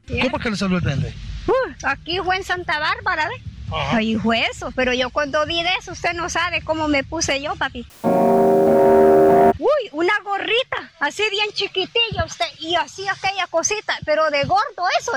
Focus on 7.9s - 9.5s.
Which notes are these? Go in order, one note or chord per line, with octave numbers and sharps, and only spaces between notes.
C3 D#3 F#3 A#3
C3 D#3 F#3 A#3
C3 D#3 F#3 A#3